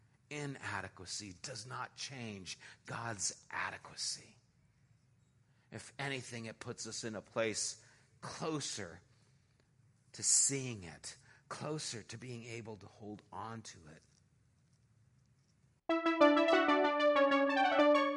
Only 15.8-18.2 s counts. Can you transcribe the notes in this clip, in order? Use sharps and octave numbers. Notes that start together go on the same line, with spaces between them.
E4 E5
E4 E5
D4 D5
E4 E5
E5
F#4 F#5
D4 D5
D4 D5
D4 D5
C#4 C#5
C#4 C#5
A5
G5
F#5
E5
D4 D5
C#5 C#6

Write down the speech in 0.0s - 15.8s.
inadequacy, does not change God's adequacy. If anything, it puts us in a place closer to seeing it, closer to being able to hold on to it.